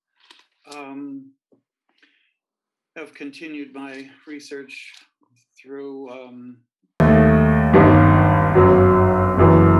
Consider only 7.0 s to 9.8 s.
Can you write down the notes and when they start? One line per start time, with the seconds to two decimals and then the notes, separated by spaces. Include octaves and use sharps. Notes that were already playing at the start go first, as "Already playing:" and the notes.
Already playing: D#2 D#3 A3
7.73 G1 G2 D#3 G3
8.55 G1 F#2 F#3
9.37 F#1 F#2 E3